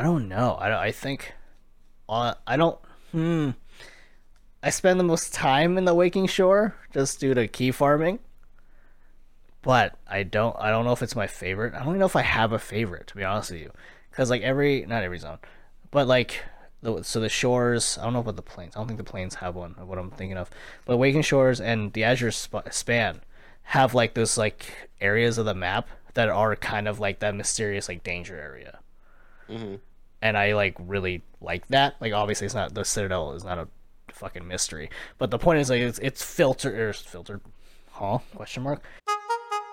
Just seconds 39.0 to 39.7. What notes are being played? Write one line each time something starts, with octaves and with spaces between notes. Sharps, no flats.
G#4
A#4
G#4